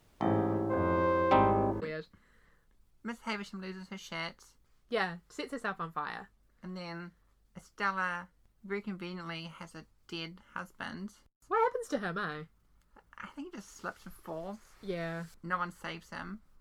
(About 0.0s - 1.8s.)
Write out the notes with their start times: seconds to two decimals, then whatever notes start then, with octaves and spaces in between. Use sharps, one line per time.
0.21 A1 G#2 E4 G4 C#5
0.71 F2 C5
1.31 G#1 G3 C4 D#4